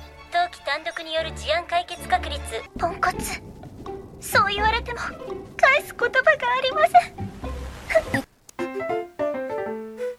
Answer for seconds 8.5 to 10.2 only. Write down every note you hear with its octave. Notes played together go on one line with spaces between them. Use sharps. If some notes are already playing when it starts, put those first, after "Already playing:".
C4 F4 C5
G4
E5
F4 A4 F5
D4 D5 E5
C4 C5
A4 D5
G4
A3 A4
B4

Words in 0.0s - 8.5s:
冬季単独による事案解決確率。ポンコツ。そう言われても返す言葉がありません。